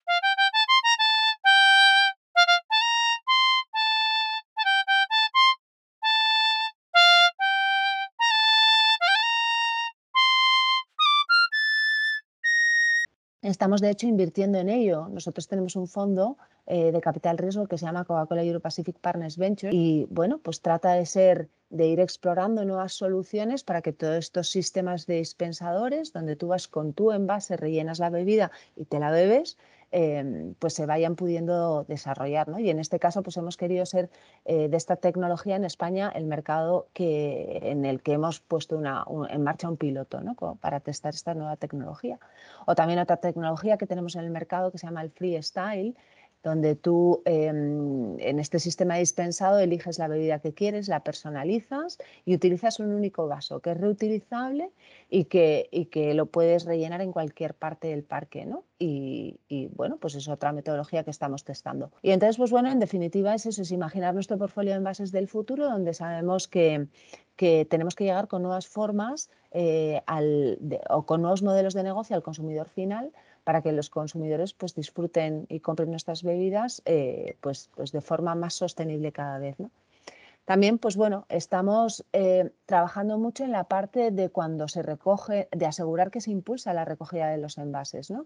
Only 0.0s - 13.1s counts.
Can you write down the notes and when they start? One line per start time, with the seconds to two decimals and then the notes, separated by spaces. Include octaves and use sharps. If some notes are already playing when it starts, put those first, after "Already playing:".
0.07 F5
0.22 G5
0.37 G5
0.53 A5
0.68 C6
0.83 A#5
0.98 A5
1.44 G5
2.35 F5
2.47 F5
2.70 A5
2.81 A#5
3.27 C6
3.73 A5
4.57 A5
4.65 G5
4.87 G5
5.10 A5
5.34 C6
6.02 A5
6.94 F5
7.39 G5
8.19 A#5
8.31 A5
9.00 F5
9.08 G5
9.15 A5
9.23 A#5
10.14 C6
10.99 D#6
11.05 D6
11.29 F6
11.52 A6
12.44 A#6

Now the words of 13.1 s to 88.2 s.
Estamos, de hecho, invirtiendo en ello. Nosotros tenemos un fondo eh, de capital riesgo que se llama Coca-Cola Euro Pacific Partners Venture y, bueno, pues trata de ser de ir explorando nuevas soluciones para que todos estos sistemas de dispensadores, donde tú vas con tu envase, rellenas la bebida y te la bebes, Em, pues se vayan pudiendo desarrollar. ¿no? Y en este caso pues hemos querido ser eh, de esta tecnología en España el mercado en el que hemos puesto una, en marcha un piloto ¿no? para testar esta nueva tecnología. O también otra tecnología que tenemos en el mercado que se llama el Freestyle, donde tú em, en este sistema dispensado eliges la bebida que quieres, la personalizas y utilizas un único vaso que es reutilizable y que, y que lo puedes rellenar en cualquier parte del parque, ¿no? Y, bueno, pues es otra metodología que estamos testando. Y entonces, pues bueno, en definitiva es eso, es imaginar nuestro portfolio de envases del futuro, donde sabemos que, que tenemos que llegar con nuevas formas eh, al, o con nuevos modelos de negocio al consumidor final para que los consumidores pues, disfruten y compren nuestras bebidas eh, pues, pues de forma más sostenible cada vez. ¿no? También, pues bueno, estamos eh, trabajando mucho en la parte de cuando se recoge, de asegurar que se impulsa la recogida de los envases, ¿no?